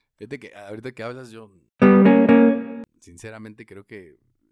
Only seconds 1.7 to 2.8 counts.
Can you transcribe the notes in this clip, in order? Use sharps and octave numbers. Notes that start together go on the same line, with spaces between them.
G3 B3
A#3 C#4
A#3 C#4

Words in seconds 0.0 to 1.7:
Fíjate que ahorita que hablas, yo